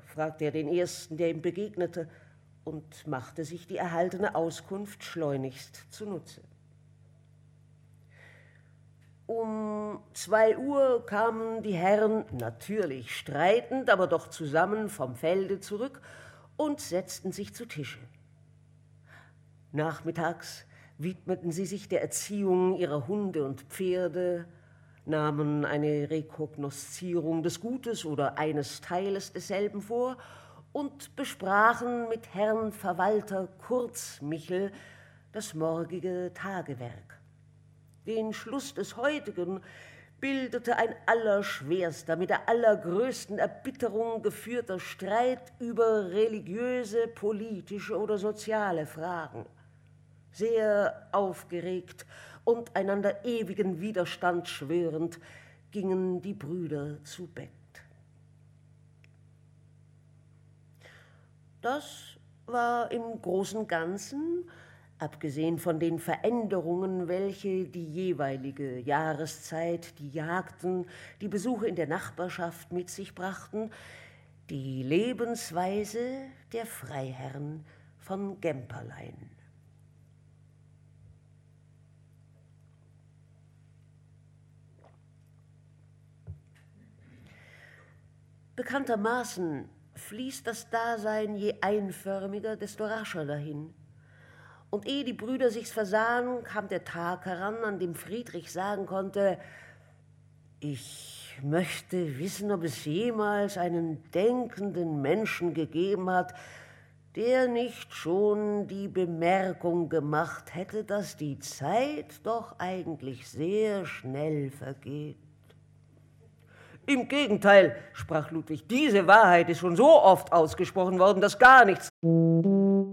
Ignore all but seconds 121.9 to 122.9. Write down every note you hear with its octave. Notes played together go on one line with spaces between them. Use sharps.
E3
G3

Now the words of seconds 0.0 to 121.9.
fragte er den ersten, der ihm begegnete und machte sich die erhaltene Auskunft schleunigst zunutze. Um zwei Uhr kamen die Herren, natürlich streitend, aber doch zusammen vom Felde zurück und setzten sich zu Tische. Nachmittags widmeten sie sich der Erziehung ihrer Hunde und Pferde, nahmen eine Rekognoszierung des Gutes oder eines Teiles desselben vor und besprachen mit Herrn Verwalter Kurzmichel das morgige Tagewerk. Den Schluss des heutigen bildete ein allerschwerster, mit der allergrößten Erbitterung geführter Streit über religiöse, politische oder soziale Fragen. Sehr aufgeregt und einander ewigen Widerstand schwörend gingen die Brüder zu Bett. Das war im großen Ganzen, abgesehen von den Veränderungen, welche die jeweilige Jahreszeit, die Jagden, die Besuche in der Nachbarschaft mit sich brachten, die Lebensweise der Freiherren von Gemperlein. Bekanntermaßen fließt das Dasein je einförmiger, desto rascher dahin. Und ehe die Brüder sich's versahen, kam der Tag heran, an dem Friedrich sagen konnte, ich möchte wissen, ob es jemals einen denkenden Menschen gegeben hat, der nicht schon die Bemerkung gemacht hätte, dass die Zeit doch eigentlich sehr schnell vergeht. Im Gegenteil, sprach Ludwig, diese Wahrheit ist schon so oft ausgesprochen worden, dass gar nichts